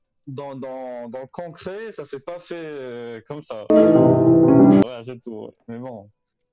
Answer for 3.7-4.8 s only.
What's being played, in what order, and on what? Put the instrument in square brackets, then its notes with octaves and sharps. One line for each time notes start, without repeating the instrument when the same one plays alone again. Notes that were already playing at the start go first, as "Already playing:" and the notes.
Already playing: [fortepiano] A3 D#4
E3
C3
E3
E3
C3
C#4
G3 D4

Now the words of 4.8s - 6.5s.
Ouais, c'est tout. Mais bon,